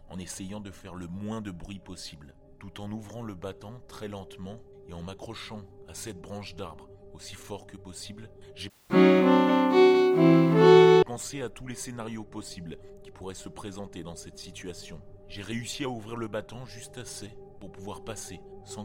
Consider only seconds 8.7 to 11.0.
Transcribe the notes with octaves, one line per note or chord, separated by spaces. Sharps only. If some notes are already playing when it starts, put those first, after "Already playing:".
F#3 C#4 D#4
C4 D4
F#4
E3 C4 E4
F#4 A4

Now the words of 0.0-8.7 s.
en essayant de faire le moins de bruit possible, tout en ouvrant le battant très lentement et en m'accrochant à cette branche d'arbre aussi fort que possible, j'ai